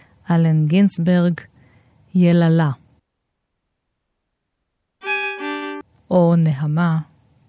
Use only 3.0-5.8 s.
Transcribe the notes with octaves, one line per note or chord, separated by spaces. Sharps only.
G4 G#5
D4 G4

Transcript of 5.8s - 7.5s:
או נהמה.